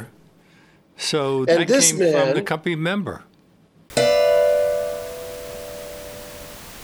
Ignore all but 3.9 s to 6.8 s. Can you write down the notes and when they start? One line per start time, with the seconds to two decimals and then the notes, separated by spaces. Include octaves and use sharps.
3.97 B4 D5 E5 F5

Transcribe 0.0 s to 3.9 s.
Of, so that came man, from the company member.